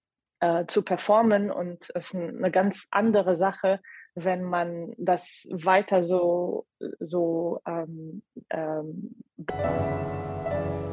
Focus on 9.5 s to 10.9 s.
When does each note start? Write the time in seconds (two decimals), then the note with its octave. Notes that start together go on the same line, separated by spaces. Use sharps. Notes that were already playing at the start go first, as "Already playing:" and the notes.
Already playing: G1 F#2 C#3 E3 E5 F#5
9.59 D5
9.64 G1 F#2 C#3 E3 B3 E5
10.46 E5
10.51 F#2 C#3 E3 D5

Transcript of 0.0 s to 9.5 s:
äh, zu performen und es ist eine ganz andere Sache, wenn man das weiter so so ähm, ähm,